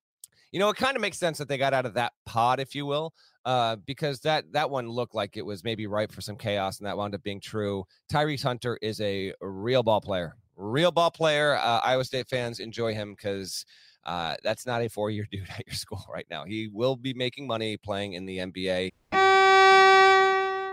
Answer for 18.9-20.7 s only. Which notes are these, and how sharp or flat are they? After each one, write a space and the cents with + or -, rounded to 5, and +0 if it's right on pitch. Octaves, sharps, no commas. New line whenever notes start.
G4 -35